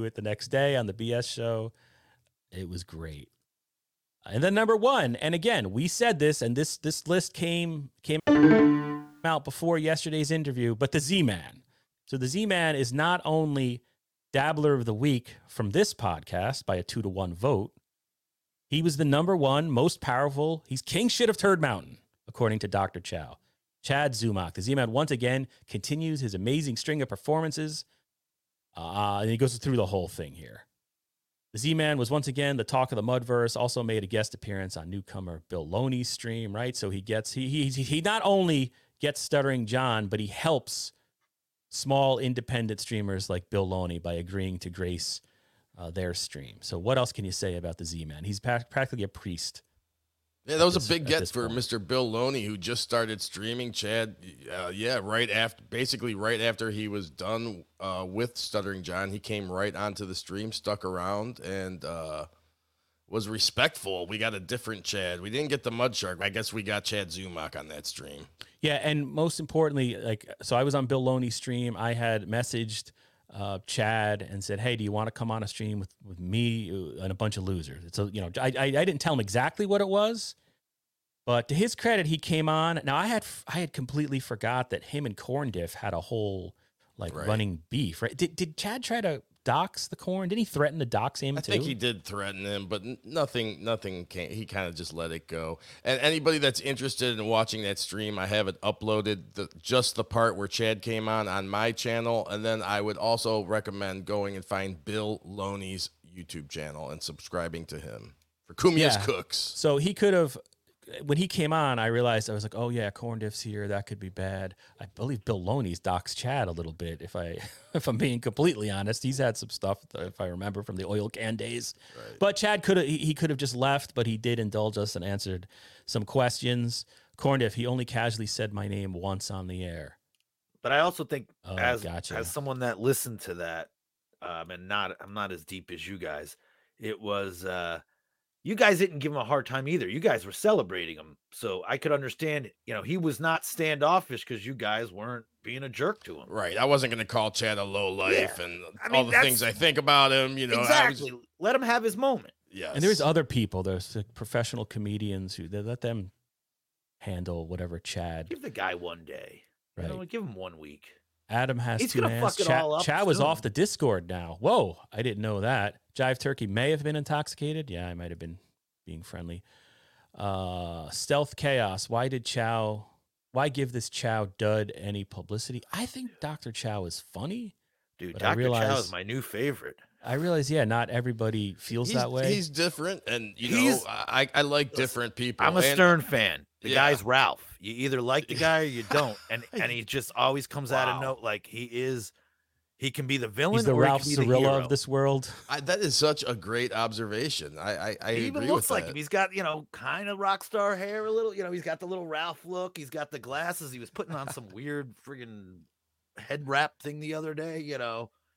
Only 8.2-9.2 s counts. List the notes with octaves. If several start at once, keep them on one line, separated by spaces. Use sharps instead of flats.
D4
D3
D#3
A3
D3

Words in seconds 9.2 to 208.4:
out before yesterday's interview, but the Z Man. So the Z Man is not only dabbler of the week from this podcast by a two to one vote. He was the number one most powerful. He's king shit of Turd Mountain, according to Dr. Chow. Chad Zumock. The Z Man once again continues his amazing string of performances. Uh, and he goes through the whole thing here. The Z Man was once again the talk of the Mudverse. Also made a guest appearance on newcomer Bill Loney's stream. Right, so he gets he he he not only gets stuttering John, but he helps small independent streamers like Bill Loney by agreeing to grace uh, their stream. So what else can you say about the Z Man? He's pra- practically a priest. Yeah, that was this, a big get for point. Mr. Bill Loney, who just started streaming. Chad, uh, yeah, right after, basically right after he was done uh, with Stuttering John, he came right onto the stream, stuck around, and uh, was respectful. We got a different Chad. We didn't get the Mud Shark. I guess we got Chad Zumock on that stream. Yeah, and most importantly, like, so I was on Bill Loney's stream. I had messaged uh, Chad and said, "Hey, do you want to come on a stream with with me and a bunch of losers?" So you know, I, I, I didn't tell him exactly what it was, but to his credit, he came on. Now I had I had completely forgot that him and Corn Diff had a whole like right. running beef. Right? Did did Chad try to dox the corn? Did he threaten to dox him I too? think he did threaten him, but nothing, nothing came. He kind of just let it go. And anybody that's interested in watching that stream, I have it uploaded, the, just the part where Chad came on on my channel, and then I would also recommend going and find Bill Loney's YouTube channel and subscribing to him for Cumia's yeah. Cooks. So he could have when he came on, I realized I was like, oh yeah, corn diffs here. That could be bad. I believe Bill Loney's docs Chad a little bit. If I if I'm being completely honest, he's had some stuff if I remember from the oil can days. Right. But Chad could have he, he could have just left, but he did indulge us and answered some questions. Corn diff, he only casually said my name once on the air. But I also think oh, as gotcha. as someone that listened to that, um, and not I'm not as deep as you guys. It was. uh you guys didn't give him a hard time either. You guys were celebrating him. So I could understand, you know, he was not standoffish because you guys weren't being a jerk to him. Right. I wasn't going to call Chad a low life yeah. and I mean, all the things I think about him, you know. Exactly. Was... Let him have his moment. Yes. And there's other people, there's like professional comedians who they let them handle whatever Chad. Give the guy one day. Right. You know, give him one week. Adam has He's two hands. Chad, Chad was off the Discord now. Whoa, I didn't know that. Jive Turkey may have been intoxicated. Yeah, I might have been being friendly. Uh, Stealth Chaos. Why did Chow? Why give this Chow dud any publicity? I think Dr. Chow is funny. Dude, Dr. Realize, Chow is my new favorite. I realize, yeah, not everybody feels he's, that way. He's different, and you he's, know, I, I like different people. I'm a and, Stern fan. The Yeah. guy's Ralph. You either like the guy or you don't, and and he just always comes out of note like he is. He can be the villain. He's the or he Ralph can Cirella of this world. I, that is such a great observation. I I, I He even agree looks with like that. him. He's got, you know, kind of rock star hair a little. You know, he's got the little Ralph look. He's got the glasses. He was putting on some weird friggin' head wrap thing the other day, you know.